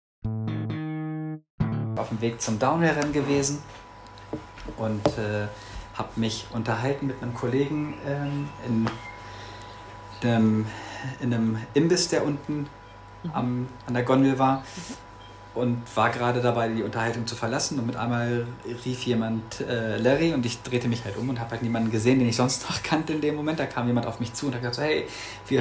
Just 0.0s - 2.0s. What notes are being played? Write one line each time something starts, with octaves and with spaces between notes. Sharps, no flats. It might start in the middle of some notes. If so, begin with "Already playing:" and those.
A2
D#3
D#3
A2 D#3
D3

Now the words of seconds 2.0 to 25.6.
auf dem Weg zum Downhill-Rennen gewesen und äh, habe mich unterhalten mit einem Kollegen ähm, in, dem, in einem Imbiss, der unten am, an der Gondel war und war gerade dabei, die Unterhaltung zu verlassen und mit einmal rief jemand äh, Larry und ich drehte mich halt um und habe halt niemanden gesehen, den ich sonst noch kannte in dem Moment. Da kam jemand auf mich zu und hat gesagt, so, hey, wir